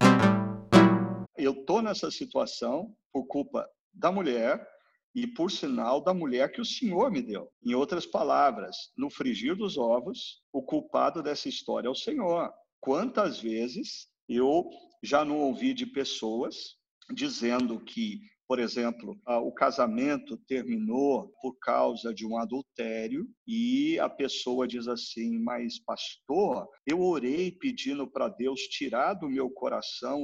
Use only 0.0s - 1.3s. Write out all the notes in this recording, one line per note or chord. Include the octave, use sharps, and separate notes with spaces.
B2 G3 C4
A2 G3
A#2 F#3 G3 E4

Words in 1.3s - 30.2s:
eu estou nessa situação por culpa da mulher e por sinal da mulher que o Senhor me deu. Em outras palavras, no frigir dos ovos, o culpado dessa história é o Senhor. Quantas vezes eu já não ouvi de pessoas dizendo que, por exemplo, o casamento terminou por causa de um adultério e a pessoa diz assim: Mas, pastor, eu orei pedindo para Deus tirar do meu coração